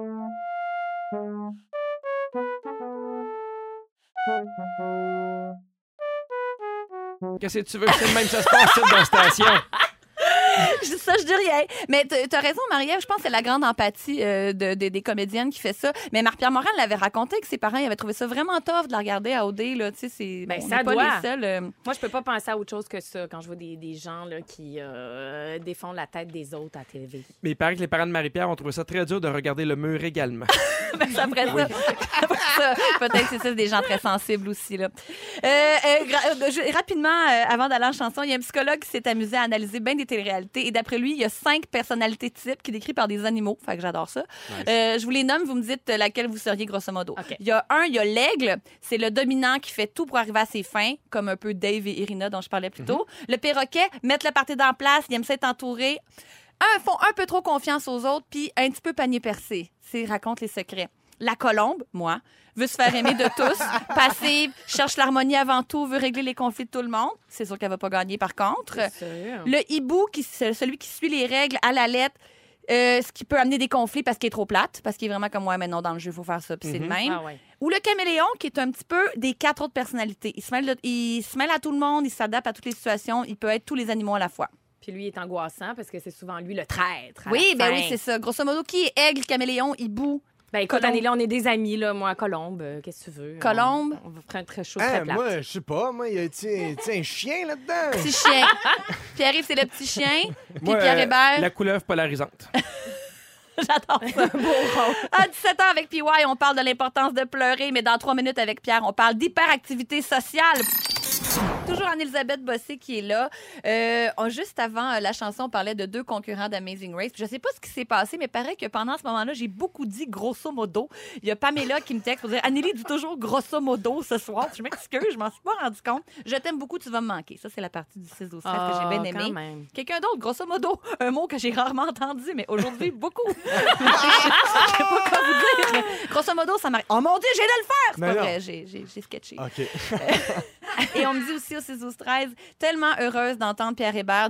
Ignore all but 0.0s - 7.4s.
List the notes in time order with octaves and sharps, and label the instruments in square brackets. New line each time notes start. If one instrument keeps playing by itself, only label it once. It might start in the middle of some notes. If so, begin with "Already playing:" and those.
Already playing: [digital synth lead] A3
[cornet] F5
[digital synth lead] G#3
[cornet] D5
C#5
[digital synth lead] B3 [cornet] B4
[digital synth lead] C#4 [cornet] A4
[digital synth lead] B3
[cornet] A4
F#5
[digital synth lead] A3
G#3
[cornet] F5
[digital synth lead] F#3
F#3
[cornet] D5
B4
G#4
F#4
[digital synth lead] F#3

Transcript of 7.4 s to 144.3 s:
Qu'est-ce que tu veux? C'est le même ça se passe dans la station. Je dis ça, je dis rien. Mais t- t'as raison, Marie-Ève. Je pense que c'est la grande empathie euh, de, de- des comédiennes qui fait ça. Mais Marc-Pierre Morin l'avait raconté que ses parents ils avaient trouvé ça vraiment tough de la regarder à OD. Là. Tu sais, c'est, Ben, on ça n'est pas doit. les seuls. euh, Moi, je peux pas penser à autre chose que ça quand je vois des, des gens là, qui euh, défendent la tête des autres à TV. Mais il paraît que les parents de Marie-Pierre ont trouvé ça très dur de regarder le mur également. Ben, ça, après ça, après ça, peut-être que c'est ça, des gens très sensibles aussi. Là. Euh, euh, gra- euh, je- rapidement, euh, avant d'aller en chanson, il y a un psychologue qui s'est amusé à analyser bien des téléréalités. Et d'après lui, il y a cinq personnalités types qui décrits par des animaux. Fait que j'adore ça. Euh, je vous les nomme, vous me dites laquelle vous seriez grosso modo. Il y a un, il y a l'aigle. C'est le dominant qui fait tout pour arriver à ses fins, comme un peu Dave et Irina dont je parlais plus tôt. Le perroquet, mettre le party dans place, il aime ça être entouré. Un, font un peu trop confiance aux autres, puis un petit peu panier percé. C'est raconte les secrets. La colombe, moi, veut se faire aimer de tous. Passive, cherche l'harmonie avant tout, veut régler les conflits de tout le monde. C'est sûr qu'elle va pas gagner par contre. Le hibou, qui, c'est celui qui suit les règles à la lettre, euh, ce qui peut amener des conflits parce qu'il est trop plate, parce qu'il est vraiment comme, ouais, mais non, dans le jeu, il faut faire ça, puis c'est le même. Ah ouais. Ou le caméléon, qui est un petit peu des quatre autres personnalités. Il se mêle, de- il se mêle à tout le monde, il s'adapte à toutes les situations, il peut être tous les animaux à la fois. Puis lui est angoissant parce que c'est souvent lui le traître. à Oui, ben fin. oui, c'est ça. Grosso modo, qui est aigle, caméléon, hibou? Ben écoute, Colombe. Anneli, on est des amis, là. Moi, Colombe, euh, qu'est-ce que tu veux? Colombe? On, on va faire un très chaud, Hein, très plat. moi, je sais pas, moi, il y a tu sais, un chien là-dedans. Petit chien. Pierre-Yves, c'est le petit chien. Puis Moi, Pierre euh, Hébert. la couleuvre polarisante. J'adore ça. À 17 ans avec PY, on parle de l'importance de pleurer, mais dans trois minutes avec Pierre, on parle d'hyperactivité sociale. Toujours Anne-Elisabeth Bossé qui est là. Euh, on- juste avant euh, la chanson, on parlait de deux concurrents d'Amazing Race. Je sais pas ce qui s'est passé, mais paraît que pendant ce moment-là, j'ai beaucoup dit grosso modo. Il y a Pamela qui me texte pour dire Anneli dit toujours grosso modo ce soir. Je m'excuse, je m'en suis pas rendu compte. Je t'aime beaucoup, tu vas me manquer. Ça, c'est la partie du 6 au 13 que j'ai bien Ah, aimé. Quelqu'un d'autre, grosso modo, un mot que j'ai rarement entendu, mais aujourd'hui, beaucoup. Je sais pas quoi vous dire. mais Grosso modo, ça m'arrive. Oh mon Dieu, j'ai de le faire! C'est Mais pas non. vrai, j'ai sketché. OK. Et on me dit aussi au 6 12 13 tellement heureuse d'entendre Pierre Hébert.